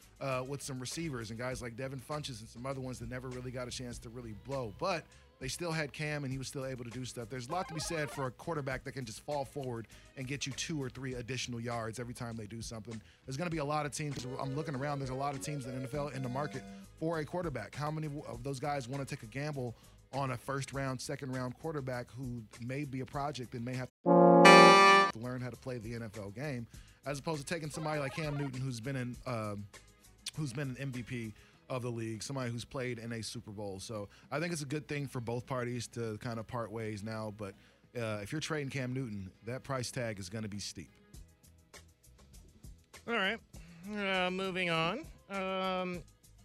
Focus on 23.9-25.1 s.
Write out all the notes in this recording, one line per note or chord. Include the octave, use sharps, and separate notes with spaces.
F3 A#3 C#4
G3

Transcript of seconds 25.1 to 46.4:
to learn how to play the NFL game, as opposed to taking somebody like Cam Newton who's been in. Um, who's been an MVP of the league, somebody who's played in a Super Bowl. So I think it's a good thing for both parties to kind of part ways now. But uh, if you're trading Cam Newton, that price tag is going to be steep. All right. Uh, moving on. Um,